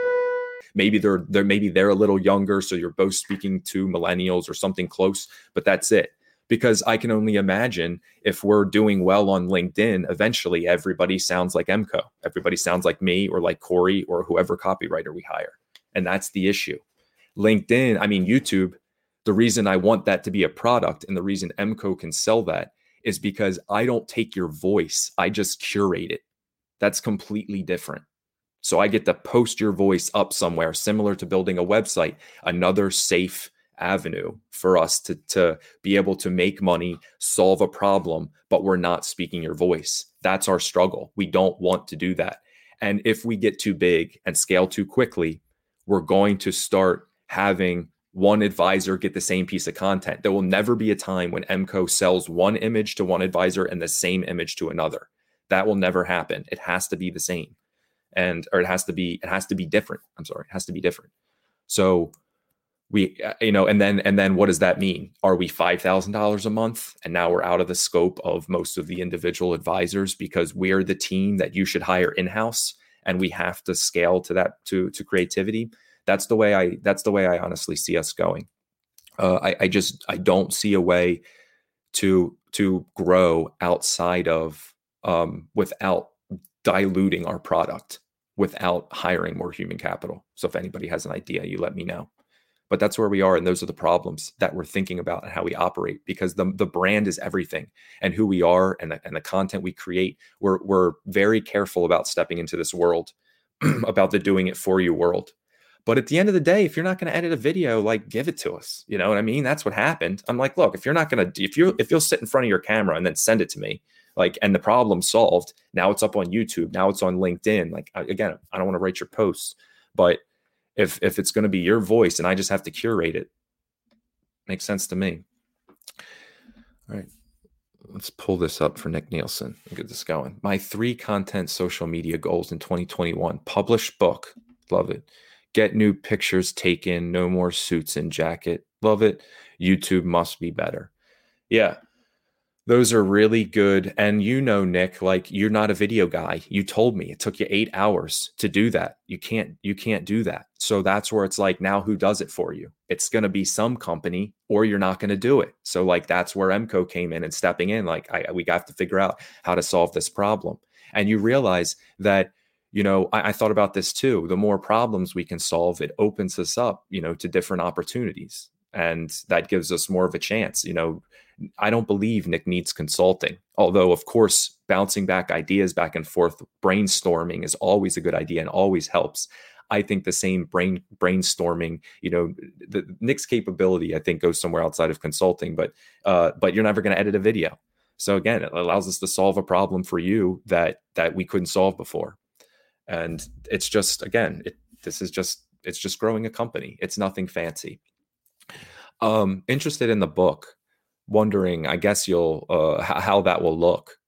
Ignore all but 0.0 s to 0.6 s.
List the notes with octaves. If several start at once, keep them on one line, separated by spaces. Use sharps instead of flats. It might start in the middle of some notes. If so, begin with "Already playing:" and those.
Already playing: B4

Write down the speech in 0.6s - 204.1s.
Maybe they're they're maybe they're a little younger, so you're both speaking to millennials or something close, but that's it. Because I can only imagine if we're doing well on LinkedIn, eventually everybody sounds like Emco. Everybody sounds like me or like Corey or whoever copywriter we hire. And that's the issue. LinkedIn, I mean, YouTube, the reason I want that to be a product and the reason Emco can sell that is because I don't take your voice, I just curate it. That's completely different. So I get to post your voice up somewhere, similar to building a website, another safe avenue for us to, to be able to make money, solve a problem, but we're not speaking your voice. That's our struggle. We don't want to do that. And if we get too big and scale too quickly, we're going to start having one advisor get the same piece of content. There will never be a time when MCO sells one image to one advisor and the same image to another. That will never happen. It has to be the same. And or it has to be it has to be different. I'm sorry, it has to be different. So we uh, you know and then and then what does that mean are we $5000 a month and now we're out of the scope of most of the individual advisors because we're the team that you should hire in-house and we have to scale to that to to creativity that's the way I that's the way I honestly see us going. Uh, I, I just I don't see a way to to grow outside of um, without diluting our product without hiring more human capital. So if anybody has an idea, you let me know. But that's where we are, and those are the problems that we're thinking about and how we operate. Because the the brand is everything, and who we are, and the, and the content we create. We're we're very careful about stepping into this world, about the doing it for you world. But at the end of the day, if you're not going to edit a video, like give it to us. You know what I mean? That's what happened. I'm like, look, if you're not going to, if you if you'll sit in front of your camera and then send it to me, like, and the problem solved. Now it's up on YouTube. Now it's on LinkedIn. Like again, I don't want to write your posts, but if if it's going to be your voice and I just have to curate it, makes sense to me. All right. Let's pull this up for Nick Nielsen and get this going. My three content social media goals in 2021 publish book. Love it get new pictures taken, no more suits and jacket. Love it. YouTube must be better. Yeah. Those are really good. And you know, Nick, like you're not a video guy. You told me it took you eight hours to do that. You can't, you can't do that. So that's where it's like, now who does it for you? It's going to be some company or you're not going to do it. So like, that's where MCO came in and stepping in. Like I, we got to figure out how to solve this problem. And you realize that you know, I, I, thought about this too. The more problems we can solve, it opens us up, you know, to different opportunities. And that gives us more of a chance. You know, I don't believe Nick needs consulting. Although, of course, bouncing back ideas back and forth, brainstorming is always a good idea and always helps. I think the same brain brainstorming, you know, the Nick's capability, I think, goes somewhere outside of consulting, but uh, but you're never going to edit a video. So again, it allows us to solve a problem for you that that we couldn't solve before and it's just again it, this is just it's just growing a company. It's nothing fancy. Um interested in the book wondering i guess you'll uh how that will look.